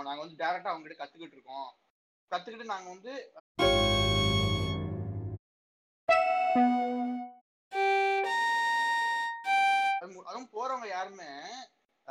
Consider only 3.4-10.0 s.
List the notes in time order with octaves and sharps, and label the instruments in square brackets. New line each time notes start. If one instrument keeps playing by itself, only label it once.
[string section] G#1 F#2 [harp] F4 G4 C#5 [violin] C#6
[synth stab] E5 E7 [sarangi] F#5
[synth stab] B3
[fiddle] G4
A#5
G5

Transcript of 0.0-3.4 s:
நாங்க வந்து டேரக்டா அவங்க கிட்ட கத்துக்கிட்டு இருக்கோம். கத்துக்கிட்டு நாங்க வந்து